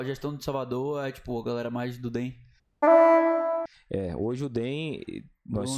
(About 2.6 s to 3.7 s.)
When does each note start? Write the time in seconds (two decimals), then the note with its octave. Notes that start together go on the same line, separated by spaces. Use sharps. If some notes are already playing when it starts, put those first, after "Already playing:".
2.83 D4
2.88 E4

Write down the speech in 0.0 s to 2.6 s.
É. A gestão de Salvador é tipo a galera mais do DEM.